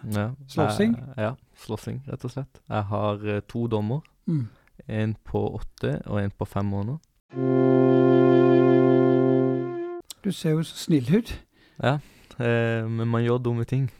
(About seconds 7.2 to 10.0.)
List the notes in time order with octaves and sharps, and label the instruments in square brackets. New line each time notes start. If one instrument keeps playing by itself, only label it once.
[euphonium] C3 [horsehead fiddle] F4